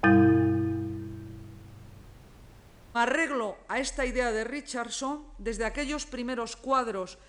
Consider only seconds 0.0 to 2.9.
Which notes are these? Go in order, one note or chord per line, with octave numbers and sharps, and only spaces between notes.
G2 B2 G3 E4 G6 A6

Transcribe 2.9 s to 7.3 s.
arreglo a esta idea de Richardson, desde aquellos primeros cuadros